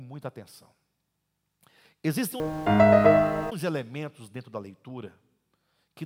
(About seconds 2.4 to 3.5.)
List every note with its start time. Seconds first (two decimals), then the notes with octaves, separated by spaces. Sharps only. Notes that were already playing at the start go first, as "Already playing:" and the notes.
Already playing: D#3
2.66 G#2 F5
2.80 E5
2.92 D#5
3.04 D#3 E5